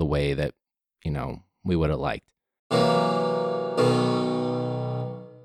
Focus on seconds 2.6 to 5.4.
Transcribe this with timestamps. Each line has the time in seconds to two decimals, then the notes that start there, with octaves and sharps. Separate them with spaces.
2.71 C3 E3 F#3 A#3
3.78 B1 B2 D#3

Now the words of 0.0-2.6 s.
the way that you know we would have liked.